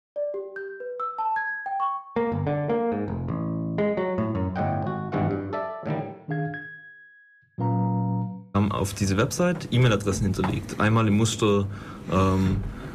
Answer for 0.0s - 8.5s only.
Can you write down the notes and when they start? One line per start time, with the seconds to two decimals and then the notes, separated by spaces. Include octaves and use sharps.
0.16 D5
0.34 G4
0.56 G6
0.80 B4
1.00 E6
1.18 A5
1.36 G#6
1.66 G5
1.80 C#6
2.16 A#3
2.32 G1
2.47 D3
2.69 A#3
2.92 G#2
3.08 F1
3.28 A1
3.78 G#3
3.97 F#3
4.18 A2
4.35 F#2
4.56 G1 A2 G4 D#5 F#5 G5
4.82 G#1 F#4
5.12 G#1 G2 B2 E3 F#4 F#5
5.31 G2
5.53 A4 D5 E5
5.86 A2 D3 D#3 G3
6.28 D#3 D4 G#4 F5 G#6
6.54 G#6
7.58 A#2 F#3 C#4 B4 F5 A#5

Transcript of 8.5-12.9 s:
haben auf diese Website E-Mail-Adressen hinterlegt. Einmal im Muster ähm,